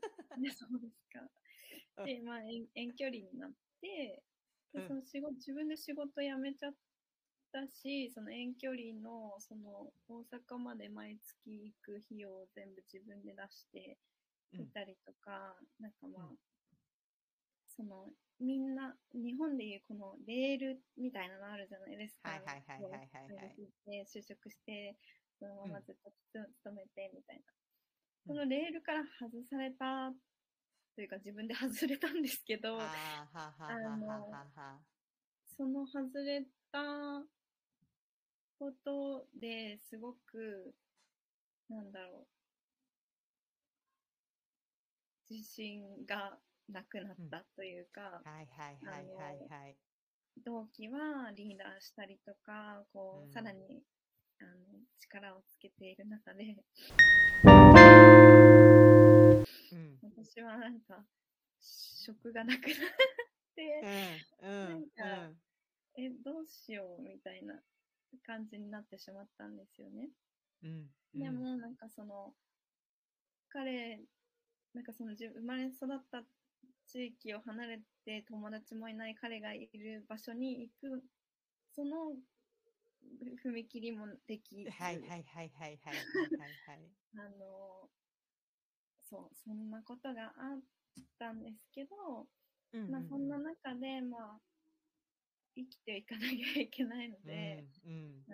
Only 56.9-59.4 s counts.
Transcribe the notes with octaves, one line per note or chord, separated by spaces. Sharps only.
A#6
B1 E2 G2 D5 A#5
A2 D#4 F4 C5 A6 C7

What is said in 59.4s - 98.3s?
うん。私はなんか、職がなくなって、うんうんなんうん。え、どうしようみたいな感じになってしまったんですよね。うん。でも、なんかその、彼、なんかその自分生まれ育った地域を離れて友達もいない彼がいる場所に行く、その踏切もできず、はいはいはいはいはいはいはい。あの、そう、そんなことがあったんですけど、うんまあそんな中で、まあ、生きていかなきゃいけないので、うんうん。